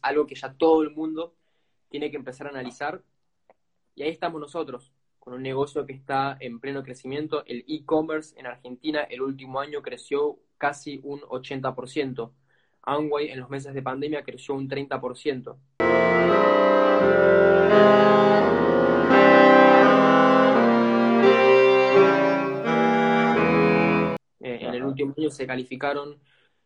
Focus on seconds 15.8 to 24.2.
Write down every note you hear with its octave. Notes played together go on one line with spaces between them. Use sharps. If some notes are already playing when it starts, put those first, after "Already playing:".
Already playing: F2 C3 F3 A#3 E4
G2 G3 C4 E4 G#4
F2 C3 G3
C3 E3 G#3
E2 C3 F3 A#3 C#4
G2 E3 G3 C4
E3 G#3 C4
C3 G3 A#3 F4
C3 G3 C4 G4
C#3 E3 G3
E3 G3 A#3
E2 C#3 E3 G#3